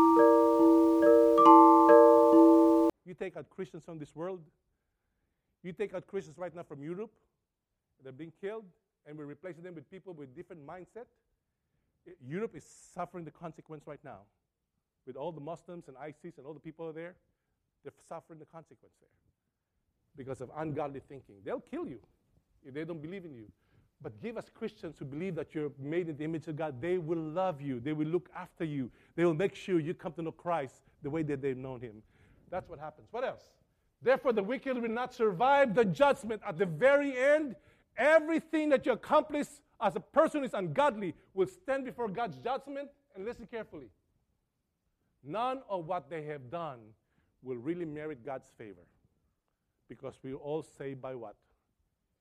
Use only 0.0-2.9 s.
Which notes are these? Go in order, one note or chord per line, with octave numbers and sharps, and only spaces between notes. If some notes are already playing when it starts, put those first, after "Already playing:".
Already playing: E4 A#5 D6
A#4 D5
E4
A#4 D5
D6
E4 A5 C6
A#4 D5
E4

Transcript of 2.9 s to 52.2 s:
you take out Christians from this world, you take out Christians right now from Europe, they're being killed, and we're replacing them with people with different mindset Europe is suffering the consequence right now. With all the Muslims and ISIS and all the people there, they're suffering the consequence there because of ungodly thinking. They'll kill you if they don't believe in you. But give us Christians who believe that you're made in the image of God. They will love you. They will look after you. They will make sure you come to know Christ the way that they've known Him. That's what happens. What else? Therefore, the wicked will not survive the judgment. At the very end, everything that you accomplish as a person is ungodly will stand before God's judgment and listen carefully. None of what they have done will really merit God's favor. Because we all saved by what?